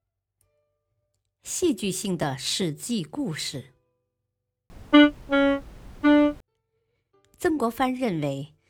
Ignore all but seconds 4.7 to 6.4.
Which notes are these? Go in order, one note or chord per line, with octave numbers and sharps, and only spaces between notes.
D4
C#4
D4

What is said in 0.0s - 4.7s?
戏剧性的《史记》故事，